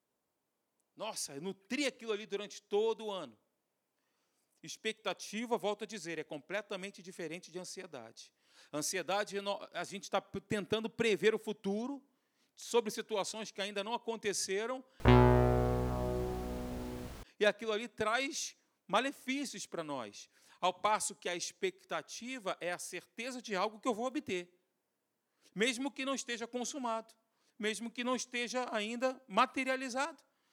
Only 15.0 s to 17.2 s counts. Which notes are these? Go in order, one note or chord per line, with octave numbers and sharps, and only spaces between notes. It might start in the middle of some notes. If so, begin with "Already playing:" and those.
B1 B2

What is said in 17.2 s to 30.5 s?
e aquilo ali traz malefícios para nós. Ao passo que a expectativa é a certeza de algo que eu vou obter, mesmo que não esteja consumado, mesmo que não esteja ainda materializado.